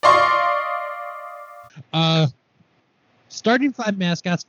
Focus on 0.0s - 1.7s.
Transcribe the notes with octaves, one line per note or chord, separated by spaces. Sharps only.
D5 D#5 F5 C6 C#6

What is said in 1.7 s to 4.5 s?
Uh, starting five mascots.